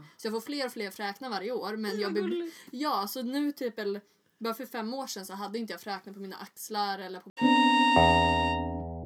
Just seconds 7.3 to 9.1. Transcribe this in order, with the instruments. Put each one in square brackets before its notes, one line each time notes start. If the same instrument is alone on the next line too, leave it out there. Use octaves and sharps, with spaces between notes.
[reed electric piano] B3 C4 D4 [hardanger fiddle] A#5
[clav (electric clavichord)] E2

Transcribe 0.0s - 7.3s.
Ah. Så jag får fler och fler fräknar varje år men jag blir... Ja så nu typ bara för fem år sedan så hade inte jag fräknar på mina axlar eller på